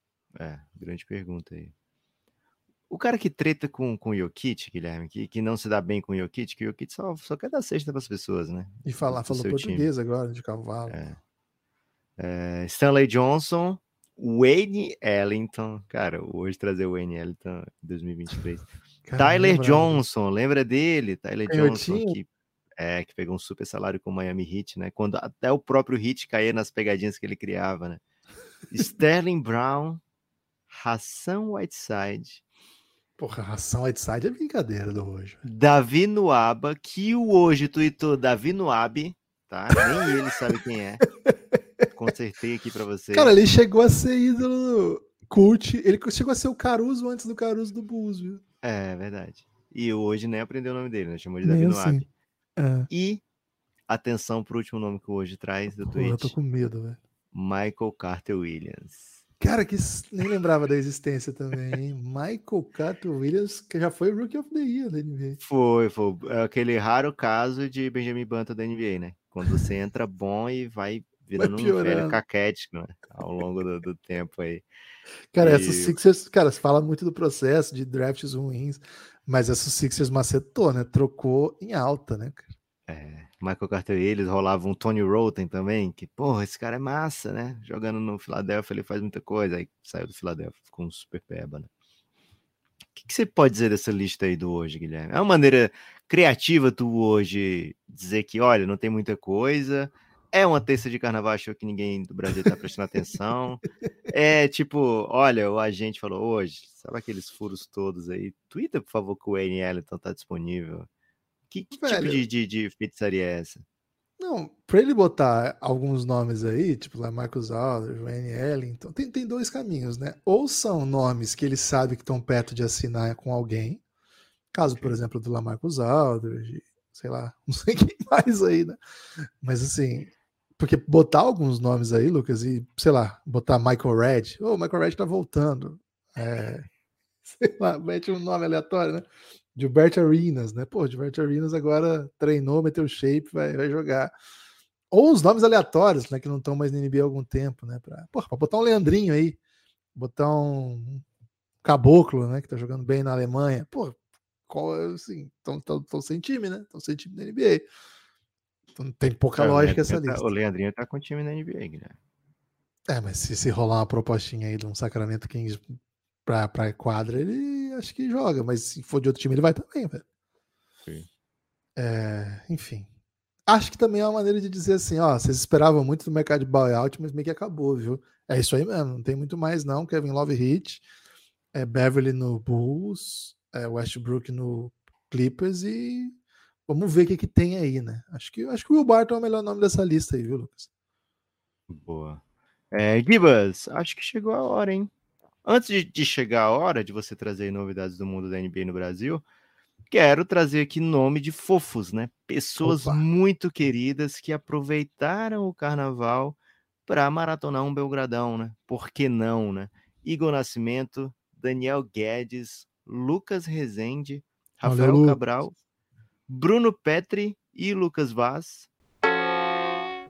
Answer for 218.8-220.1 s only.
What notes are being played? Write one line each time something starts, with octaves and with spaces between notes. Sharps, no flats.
F3 C#4 F#4 A4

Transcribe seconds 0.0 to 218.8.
É, grande pergunta aí. O cara que treta com, com o Jokic, Guilherme, que, que não se dá bem com o Jokic, que o Jokic só, só quer dar sexta para as pessoas, né? E falar, falou português time. agora, de cavalo. É. É, Stanley Johnson, Wayne Ellington, cara, hoje trazer o Wayne Ellington em 2023. Cara, Tyler Johnson, lembra dele? Tyler Johnson, que, é, que pegou um super salário com o Miami Heat, né? Quando até o próprio Heat caía nas pegadinhas que ele criava, né? Sterling Brown, Hassan Whiteside. Porra, Hassan Whiteside é brincadeira do hoje. Davi Nuaba, que o hoje tweetou Davi Nuabe, tá? Nem ele sabe quem é. Consertei aqui para você. Cara, ele chegou a ser ídolo cult. Ele chegou a ser o Caruso antes do Caruso do Bulls, viu? É, verdade. E hoje nem aprendeu o nome dele, né? Chamou de Davi assim. É. E atenção pro último nome que hoje traz do Pô, tweet. Eu tô com medo, velho. Michael Carter Williams. Cara, que nem lembrava da existência também, hein? Michael Carter Williams, que já foi Rookie of the Year da NBA. Foi, foi. É aquele raro caso de Benjamin Banta da NBA, né? Quando você entra bom e vai virando um velho caquético, né? Ao longo do, do tempo aí. Cara, e... essa Sixers, cara, você fala muito do processo de drafts ruins, mas essa Sixers macetou, né? Trocou em alta, né, cara? É, Michael Carter eles rolavam um Tony Roten também, que, porra, esse cara é massa, né? Jogando no Philadelphia, ele faz muita coisa. Aí saiu do Philadelphia, ficou um super peba, né? O que, que, você pode dizer dessa lista aí do hoje, Guilherme? É uma maneira criativa tu hoje dizer que, olha, não tem muita coisa, é uma terça de carnaval, achou que ninguém do Brasil tá prestando atenção. É tipo, olha, o agente falou hoje, sabe aqueles furos todos aí? Twitter, por favor, que o Wayne Ellington tá disponível. Que, que tipo de, de, de feitiçaria é essa? Não, para ele botar alguns nomes aí, tipo lá Marcus Aldridge, Wayne Ellington, tem, tem dois caminhos, né? Ou são nomes que ele sabe que estão perto de assinar com alguém, caso, por exemplo, do Lamarcus Aldridge, sei lá, não sei quem mais aí, né? Mas assim, porque botar alguns nomes aí, Lucas, e sei lá, botar Michael Red, ô, oh, Michael Red tá voltando. É, sei lá, mete um nome aleatório, né? Gilberto Arenas, né? Pô, Gilberto Arenas agora treinou, meteu shape, vai, vai jogar. Ou os nomes aleatórios, né? Que não estão mais na NBA há algum tempo, né? Pra, porra, pra botar um Leandrinho aí, botar um Caboclo, né? Que tá jogando bem na Alemanha. Pô, qual é, assim, estão sem time, né? Estão sem time na NBA. Então tem pouca É, lógica essa tá- lista. o Leandrinho tá com o time na NBA, Guilherme. É, mas se, se rolar uma propostinha aí de um Sacramento Kings pra, pra quadra, ele acho que joga. Mas se for de outro time, ele vai também, velho. Sim. É, enfim. Acho que também é uma maneira de dizer assim, ó, vocês esperavam muito do mercado de buyout, mas meio que acabou, viu? É isso aí mesmo, não tem muito mais não. Kevin Love Hit, é Beverly no Bulls, é Westbrook no Clippers e vamos ver o que, que tem aí, né? Acho que, acho que o Will Barton é o melhor nome dessa lista aí, viu, Lucas? Boa. É, Gibas, acho que chegou a hora, hein? Antes de, de chegar a hora de você trazer novidades do mundo da NBA no Brasil, quero trazer aqui nome de fofos, né? Pessoas Opa. muito queridas que aproveitaram o carnaval para maratonar um Belgradão, né? Por que não, né? Igor Nascimento, Daniel Guedes, Lucas Rezende, Valeu, Rafael Lucas. Cabral, Bruno Petri e Lucas Vaz.